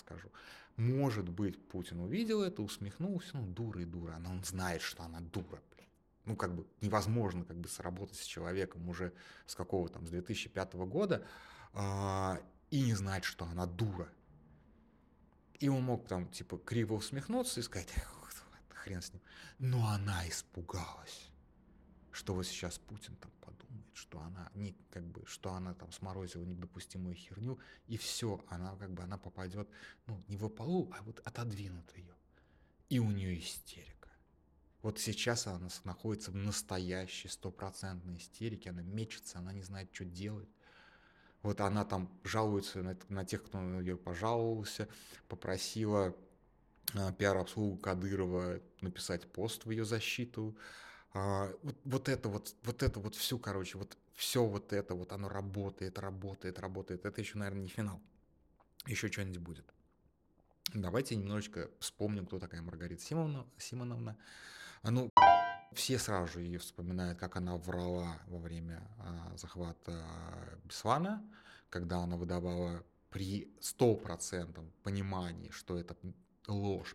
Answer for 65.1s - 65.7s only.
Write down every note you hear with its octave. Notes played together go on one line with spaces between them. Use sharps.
F5 G5 B5